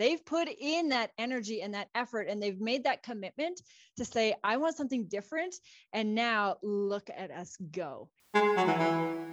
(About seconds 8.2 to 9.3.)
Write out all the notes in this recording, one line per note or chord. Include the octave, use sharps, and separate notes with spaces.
G#3
F#3
E3
E3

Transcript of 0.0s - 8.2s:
They've put in that energy and that effort, and they've made that commitment to say, I want something different. And now look at us go.